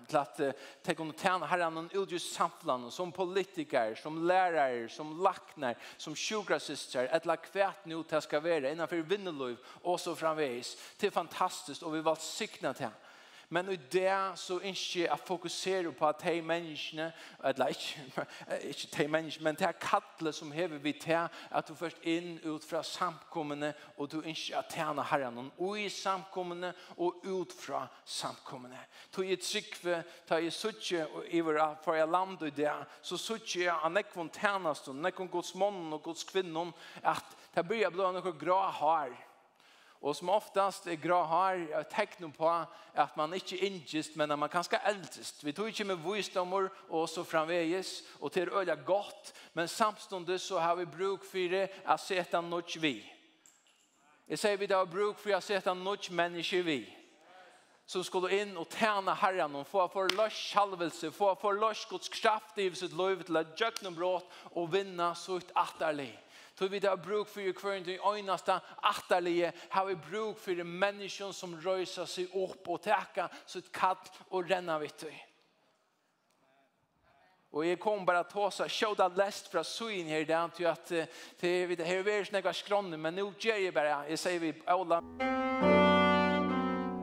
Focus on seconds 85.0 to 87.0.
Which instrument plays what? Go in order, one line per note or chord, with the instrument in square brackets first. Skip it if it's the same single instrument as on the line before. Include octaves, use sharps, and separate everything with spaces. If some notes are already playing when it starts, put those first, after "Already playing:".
Already playing: [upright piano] E2
[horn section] C4
[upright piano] F#2 F#3 B3 E4 A4 [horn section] D4
[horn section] C4